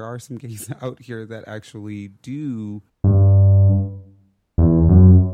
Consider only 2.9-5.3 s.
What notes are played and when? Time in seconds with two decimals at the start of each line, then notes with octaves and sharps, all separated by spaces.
3.04 G2
4.58 E2
4.89 F#2